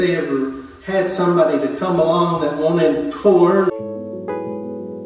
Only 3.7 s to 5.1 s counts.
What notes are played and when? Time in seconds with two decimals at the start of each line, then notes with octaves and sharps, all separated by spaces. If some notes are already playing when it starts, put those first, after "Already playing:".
Already playing: E4 A4 C#5
3.79 G#2
3.95 B3
4.12 F#3
4.28 E4 G#4 B4
4.45 G#2
4.63 B3
4.79 F#3